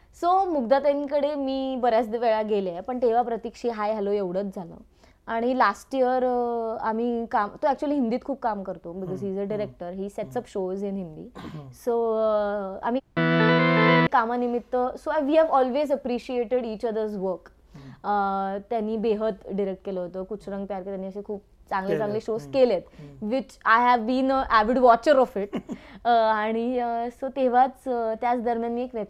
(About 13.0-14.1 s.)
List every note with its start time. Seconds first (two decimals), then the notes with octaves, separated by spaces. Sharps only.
13.17 E3 B3
13.40 A4
13.49 B4
13.59 C5
13.77 A4
13.88 B4